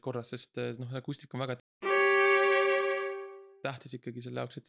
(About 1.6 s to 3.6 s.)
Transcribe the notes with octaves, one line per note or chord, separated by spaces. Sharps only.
G4 C#5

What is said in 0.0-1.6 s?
korras, sest äh, noh, akustika on väga